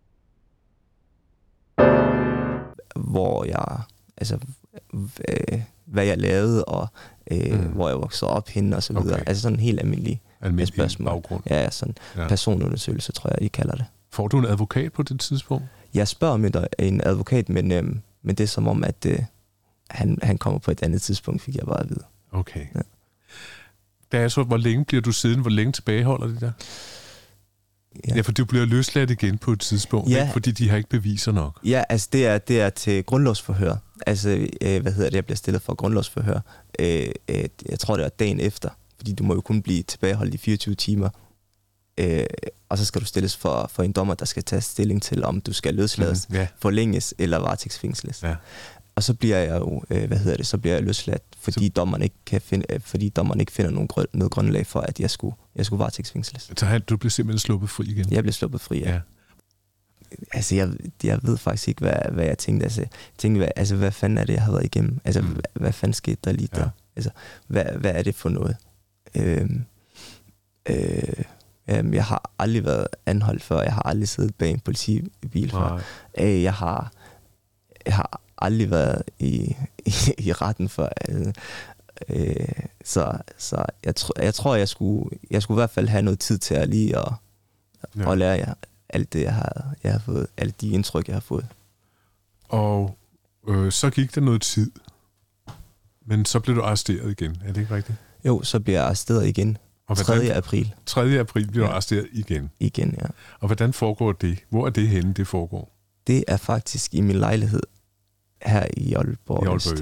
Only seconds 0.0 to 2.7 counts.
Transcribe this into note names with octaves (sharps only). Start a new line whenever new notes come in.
A1 D2 B2 G#4 C5 D5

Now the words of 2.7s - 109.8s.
hvor jeg, altså, øh, hvad jeg lavede, og øh, mm. hvor jeg voksede op henne, og så videre. Okay. Altså sådan helt almindelig, almindelig spørgsmål. baggrund. Ja, sådan ja. personundersøgelse, tror jeg, I kalder det. Får du en advokat på det tidspunkt? Jeg spørger om en advokat, men, øh, men det er som om, at øh, han, han kommer på et andet tidspunkt, fik jeg bare at vide. Okay. Ja. Da er så, hvor længe bliver du siden? Hvor længe tilbageholder de der? Ja. ja, for du bliver løsladt igen på et tidspunkt, ja. ikke? fordi de har ikke beviser nok. Ja, altså det er, det er til grundlovsforhør. Altså, øh, hvad hedder det, jeg bliver stillet for grundlovsforhør. Øh, øh, jeg tror, det er dagen efter, fordi du må jo kun blive tilbageholdt i 24 timer. Øh, og så skal du stilles for, for en dommer, der skal tage stilling til, om du skal løslades, mm, yeah. forlænges eller varetægtsfængsles. Ja. Og så bliver jeg jo, øh, hvad hedder det, så bliver jeg løsladt, fordi så... dommeren ikke kan finde, øh, fordi dommeren ikke finder nogen grøn, noget grundlag for, at jeg skulle, jeg skulle varetægtsfængsles. Så du blev simpelthen sluppet fri igen? Jeg blev sluppet fri, ja. ja. Altså, jeg, jeg ved faktisk ikke, hvad, hvad jeg tænkte. Altså, jeg tænkte, hvad, altså, hvad fanden er det, jeg har været igennem? Altså, mm. hvad, hvad fanden skete der lige ja. der? Altså, hvad, hvad er det for noget? Øhm, øh, øh, jeg har aldrig været anholdt før. Jeg har aldrig siddet bag en politibil før. Øh, jeg har, jeg har aldrig været i, i, i retten for. Altså, øh, så så jeg, tr- jeg tror, jeg skulle, jeg skulle i hvert fald have noget tid til at lige at, ja. at lære jer alt det, jeg har, jeg har fået, alle de indtryk, jeg har fået. Og øh, så gik der noget tid, men så blev du arresteret igen, er det ikke rigtigt? Jo, så bliver jeg arresteret igen. Og 3. april. 3. april bliver ja. du arresteret igen? Igen, ja. Og hvordan foregår det? Hvor er det henne, det foregår? Det er faktisk i min lejlighed her i Aalborg, I Aalborg Øst.